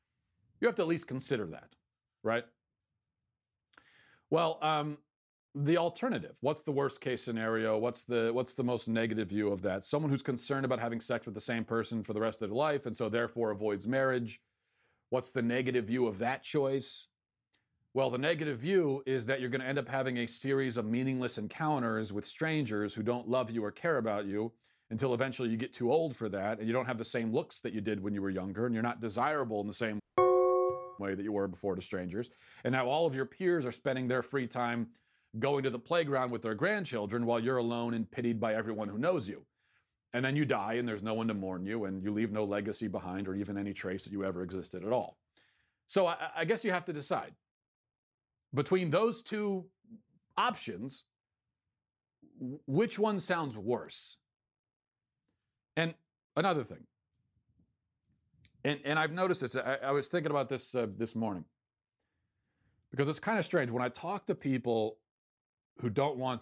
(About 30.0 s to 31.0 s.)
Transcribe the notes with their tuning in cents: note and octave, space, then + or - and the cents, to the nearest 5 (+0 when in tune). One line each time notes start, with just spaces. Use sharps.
F#4 -15 C5 +0 C#6 -15